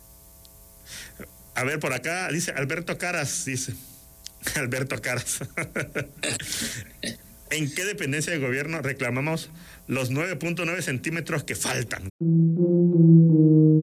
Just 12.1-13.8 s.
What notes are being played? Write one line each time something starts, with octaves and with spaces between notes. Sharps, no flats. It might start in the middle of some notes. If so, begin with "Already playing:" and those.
E3
F3
E3
D#3